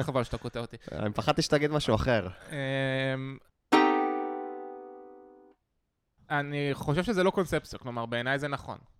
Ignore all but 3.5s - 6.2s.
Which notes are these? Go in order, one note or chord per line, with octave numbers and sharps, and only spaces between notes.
B3 C4 D#4 G4 A4 G5